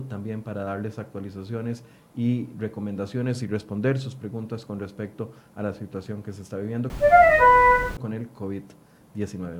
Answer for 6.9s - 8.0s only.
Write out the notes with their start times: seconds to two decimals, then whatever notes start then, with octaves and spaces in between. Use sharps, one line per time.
7.01 D5
7.10 F5
7.19 E5
7.29 D#5
7.38 B4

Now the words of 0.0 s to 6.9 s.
también para darles actualizaciones y recomendaciones y responder sus preguntas con respecto a la situación que se está viviendo